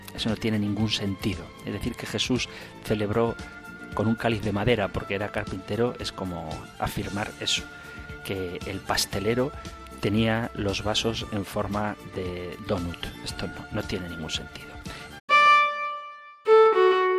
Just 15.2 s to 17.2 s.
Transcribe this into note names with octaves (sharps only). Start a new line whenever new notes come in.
D5
A4
F#4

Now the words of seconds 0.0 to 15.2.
Eso no tiene ningún sentido. Es decir, que Jesús celebró con un cáliz de madera porque era carpintero es como afirmar eso que el pastelero tenía los vasos en forma de donut. Esto no, no tiene ningún sentido.